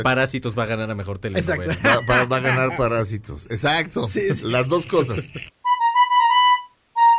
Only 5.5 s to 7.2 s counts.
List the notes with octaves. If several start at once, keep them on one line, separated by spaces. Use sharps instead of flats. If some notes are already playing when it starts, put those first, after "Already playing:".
B5
A#5
B5
B5
A#5
B5
A#5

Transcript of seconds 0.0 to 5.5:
Parásitos va a ganar a mejor telenovela. Va, va- va a ganar Parásitos. Exacto. Las dos cosas.